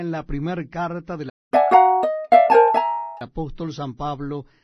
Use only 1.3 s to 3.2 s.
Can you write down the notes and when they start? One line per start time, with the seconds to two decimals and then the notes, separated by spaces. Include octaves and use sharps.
1.53 D5 E5 F#5 G#5
1.71 F#4 F5 F#5 A#5
2.03 D#5
2.32 D5 E5 F5
2.50 A#4 C5 G#5 A5
2.74 E5 G#5 A#5